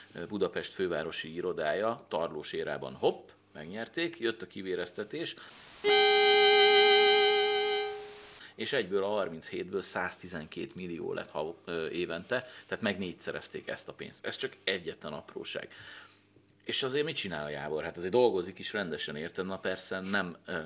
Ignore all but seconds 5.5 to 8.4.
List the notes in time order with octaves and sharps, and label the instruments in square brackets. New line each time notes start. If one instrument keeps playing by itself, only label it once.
[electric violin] G#4 G5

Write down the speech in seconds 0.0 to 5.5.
Budapest fővárosi irodája, Tarlós érában hopp, megnyerték, jött a kivéreztetés,